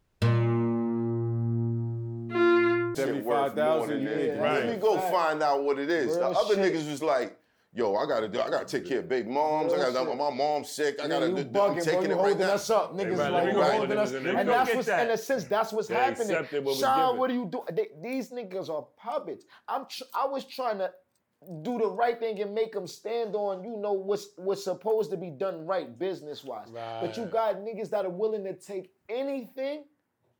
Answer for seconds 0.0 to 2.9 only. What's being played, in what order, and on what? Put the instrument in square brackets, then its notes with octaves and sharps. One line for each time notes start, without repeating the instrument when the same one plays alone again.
[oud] A#2
[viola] F4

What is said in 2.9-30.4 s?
shit worth 75,000, more than you need to Let me go find out what it is. the other shit. niggas was like, yo, I gotta do, I gotta take care of big moms. I gotta, my mom's sick. I gotta you do, I'm bugging, bro. taking it right now. us up, niggas. Right, like you go holding get us, and and let me go that's what's that. in a sense. That's what's They happening. accepted what Sean, what are you doing? They, these niggas are puppets. I'm. Tr- I was trying to do the right thing and make them stand on, you know, what's what's supposed to be done right business wise. But you got niggas that are willing to take anything